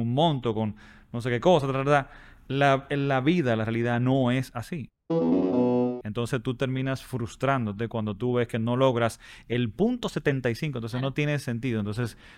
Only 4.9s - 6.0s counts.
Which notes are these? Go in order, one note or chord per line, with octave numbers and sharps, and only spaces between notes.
E3
E2
F#2
F#2
B2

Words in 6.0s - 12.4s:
Entonces tú terminas frustrándote cuando tú ves que no logras el punto 75, entonces no tiene sentido. Entonces,